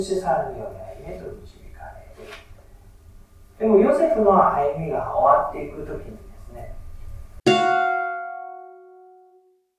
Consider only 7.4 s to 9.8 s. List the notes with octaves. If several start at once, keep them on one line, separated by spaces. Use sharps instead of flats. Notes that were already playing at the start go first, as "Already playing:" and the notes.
F#4 F5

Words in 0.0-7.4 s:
そしてさらにより歩みへと導かれるでもヨセフの歩みが終わっていく時にですね